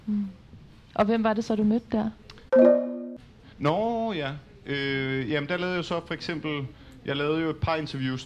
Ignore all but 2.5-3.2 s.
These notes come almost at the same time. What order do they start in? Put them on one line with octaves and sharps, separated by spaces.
C5 B3 D#5 F4 D5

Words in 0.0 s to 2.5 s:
Og hvem var det så, du mødte der?